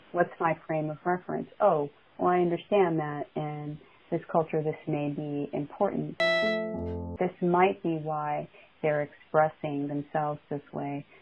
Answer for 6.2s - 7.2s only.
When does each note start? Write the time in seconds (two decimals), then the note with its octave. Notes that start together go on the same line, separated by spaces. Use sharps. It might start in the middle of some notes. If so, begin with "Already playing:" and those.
Already playing: F3 E5
6.42 A3
6.74 F2